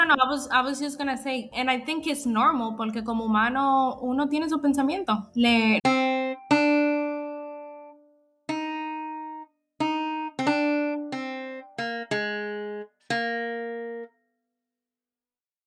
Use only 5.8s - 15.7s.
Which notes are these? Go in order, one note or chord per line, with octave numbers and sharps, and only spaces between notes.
C4
D4
D#4
D#4
C4
D4
C4
A#3
G#3
A#3